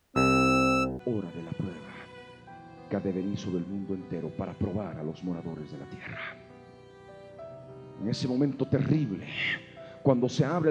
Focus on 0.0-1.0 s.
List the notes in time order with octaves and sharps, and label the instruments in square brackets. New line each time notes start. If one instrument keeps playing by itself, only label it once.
[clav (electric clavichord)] C2 [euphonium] C4 [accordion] E6